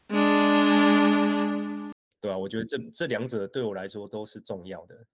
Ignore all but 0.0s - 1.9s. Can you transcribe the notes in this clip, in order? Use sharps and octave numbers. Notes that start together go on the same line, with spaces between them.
G#3 D4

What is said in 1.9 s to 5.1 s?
对啊，我觉得这这两者对我来说都是重要的。